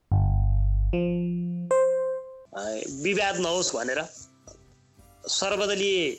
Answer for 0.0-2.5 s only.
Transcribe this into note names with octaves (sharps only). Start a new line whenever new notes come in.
G1
F3
C5